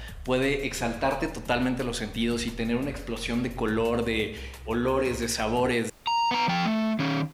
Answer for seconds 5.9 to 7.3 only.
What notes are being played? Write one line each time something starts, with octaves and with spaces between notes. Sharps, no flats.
A#5
B3 A#5
F3 G5
A3
D#3 C#4